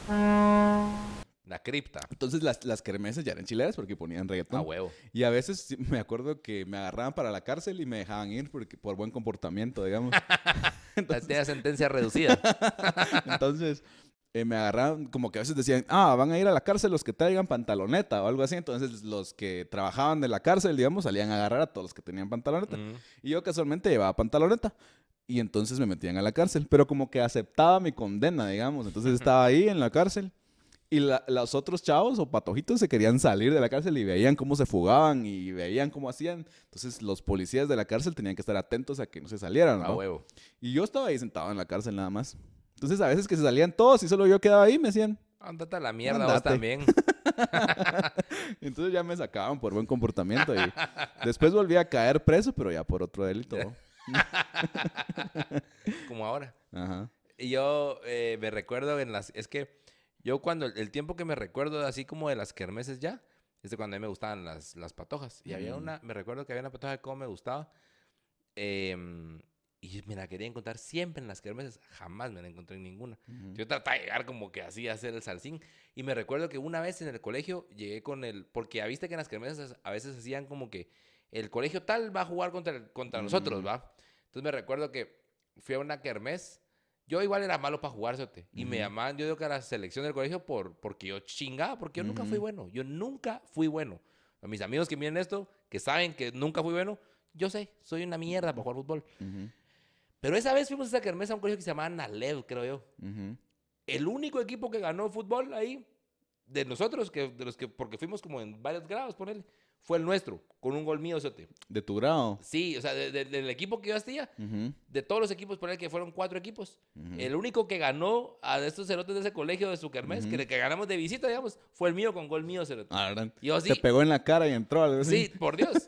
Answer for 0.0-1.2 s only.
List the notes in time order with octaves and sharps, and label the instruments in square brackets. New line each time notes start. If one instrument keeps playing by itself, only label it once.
[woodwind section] G#3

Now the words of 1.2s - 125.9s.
La cripta. entonces las, las kermeses ya eran chileras porque ponían reggaetón. A huevo. Y a veces me acuerdo que me agarraban para la cárcel y me dejaban ir porque, por buen comportamiento, digamos. Tenía sentencia reducida. Entonces, eh, me agarraban, como que a veces decían, ah, van a ir a la cárcel los que traigan pantaloneta o algo así. Entonces, los que trabajaban de la cárcel, digamos, salían a agarrar a todos los que tenían pantaloneta. Y yo casualmente llevaba pantaloneta. Y entonces me metían a la cárcel. Pero como que aceptaba mi condena, digamos. Entonces estaba ahí en la cárcel. Y la- los otros chavos o patojitos se querían salir de la cárcel y veían cómo se fugaban y veían cómo hacían. Entonces los policías de la cárcel tenían que estar atentos a que no se salieran. A ¿no? huevo. Y yo estaba ahí sentado en la cárcel nada más. Entonces a veces que se salían todos y solo yo quedaba ahí, me decían. Ándate a la mierda vos Ándate. también. Entonces ya me sacaban por buen comportamiento. Y después volví a caer preso, pero ya por otro delito. Como ahora. Ajá. Y yo eh, me recuerdo en las... Es que yo cuando... El tiempo que me recuerdo así como de las kermeses ya, es de cuando a mí me gustaban las, las patojas. Y había una... Me recuerdo que había una patoja que como me gustaba. em, y me la quería encontrar siempre en las kermeses. Jamás me la encontré en ninguna. Yo trataba de llegar como que así a hacer el salsín. Y me recuerdo que una vez en el colegio llegué con el... Porque ya viste que en las kermeses a veces hacían como que el colegio tal va a jugar contra, el- contra nosotros, ¿va? Entonces me recuerdo que fui a una kermés. Yo igual era malo para jugar, Sote. Y me llamaban, yo digo que a la selección del colegio por, porque yo chingaba, porque yo nunca fui bueno. Yo nunca fui bueno. A mis amigos que miren esto, que saben que nunca fui bueno, yo sé, soy una mierda para jugar fútbol. Ujú, Pero esa vez fuimos a esa kermés a un colegio que se llamaba Nalev, creo yo. El único equipo que ganó fútbol ahí, de nosotros, que, de los que, porque fuimos como en varios grados, ponele, fue el nuestro, con un gol mío, Sote. De tu grado. Sí, o sea, de- de- del equipo que yo hacía, Ujú. de todos los equipos, por que fueron cuatro equipos. El único que ganó a estos cerotes de ese colegio de su kermés, que, que ganamos de visita, digamos, fue el mío con gol mío, cerote. Ah, ¿verdad? Yo sí. Te pegó en la cara y entró algo así. Sí, por Dios.